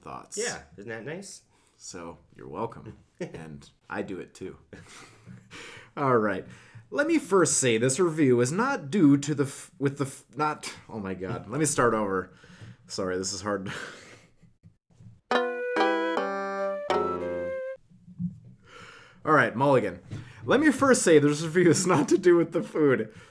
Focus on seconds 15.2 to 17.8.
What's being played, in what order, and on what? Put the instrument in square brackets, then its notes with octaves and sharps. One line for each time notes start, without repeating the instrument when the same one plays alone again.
[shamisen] B3 F4 [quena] B4
[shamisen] G#3 G4 [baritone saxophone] E4
[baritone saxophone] G3 [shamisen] C#4
[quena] D5
[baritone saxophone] F2 [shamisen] F#3 G#3 [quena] E6
[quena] C5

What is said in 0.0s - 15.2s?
thoughts. Yeah, isn't that nice? So you're welcome, and I do it too. All right. Let me first say this review is not due to the f- with the f- not. Oh my god. Let me start over. Sorry, this is hard.